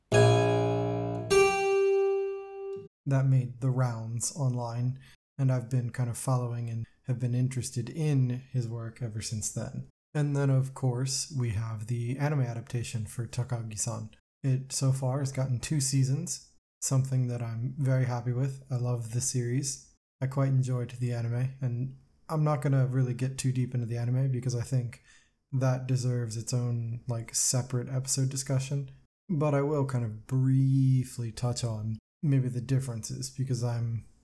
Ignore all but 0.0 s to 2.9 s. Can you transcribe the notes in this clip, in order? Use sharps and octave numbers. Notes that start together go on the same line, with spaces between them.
A#1 G#5
G4